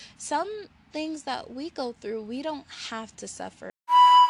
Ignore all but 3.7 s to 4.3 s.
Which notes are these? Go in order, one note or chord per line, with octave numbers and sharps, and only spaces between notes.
B5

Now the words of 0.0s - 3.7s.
some things that we go through, we don't have to suffer.